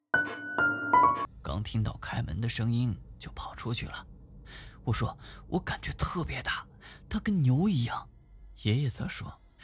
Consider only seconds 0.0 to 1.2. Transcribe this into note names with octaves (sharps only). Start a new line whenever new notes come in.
F#6
F6
B5
C#6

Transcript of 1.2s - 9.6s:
刚听到开门的声音就跑出去了。”我说我感觉特别大，它跟牛一样。爷爷则说，